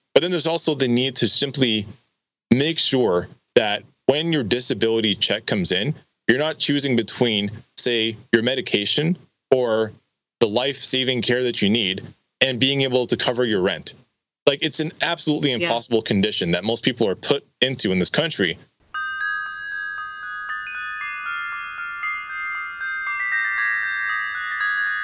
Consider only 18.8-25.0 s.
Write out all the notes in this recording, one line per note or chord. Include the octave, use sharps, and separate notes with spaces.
D#6 G6
G6 G#6
D#6
G6
D#6
F#6
D#6 A6
D#7
F#6
D6 C7
F6
D6
F6
D#6 C7
G6
D#6
G6
D6 C7
B6
G6 A#6
A6
D6 G#6
G6
D#6
F#6
A6
D#6 G#6
G#6
F#6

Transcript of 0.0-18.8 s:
but then there's also the need to simply make sure that when your disability check comes in, you're not choosing between say your medication or the life-saving care that you need and being able to cover your rent. Like it's an absolutely impossible yeah. condition that most people are put into in this country